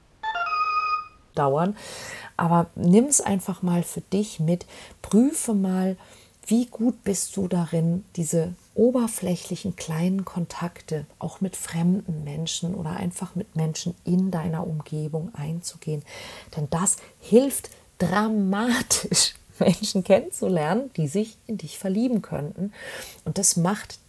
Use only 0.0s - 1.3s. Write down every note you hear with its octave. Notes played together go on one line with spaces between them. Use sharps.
A5
F5
D#6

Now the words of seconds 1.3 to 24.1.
dauern. Aber nimm es einfach mal für dich mit. Prüfe mal, wie gut bist du darin, diese oberflächlichen kleinen Kontakte auch mit fremden Menschen oder einfach mit Menschen in deiner Umgebung einzugehen. Denn das hilft dramatisch, Menschen kennenzulernen, die sich in dich verlieben könnten. Und das macht